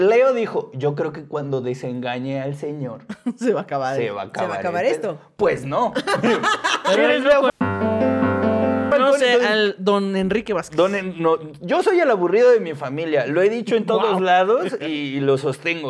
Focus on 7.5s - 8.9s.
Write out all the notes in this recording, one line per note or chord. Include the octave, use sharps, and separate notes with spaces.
G2
A3
C4
G2
A3
C4